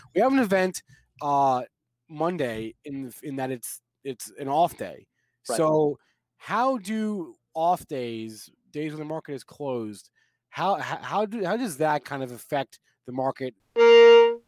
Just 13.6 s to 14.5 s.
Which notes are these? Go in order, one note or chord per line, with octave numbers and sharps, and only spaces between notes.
A#3 A#4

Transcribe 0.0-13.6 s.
We have an event uh, Monday in in that it's it's an off day. Right. So, how do off days, days when the market is closed, how how how do how does that kind of affect the market?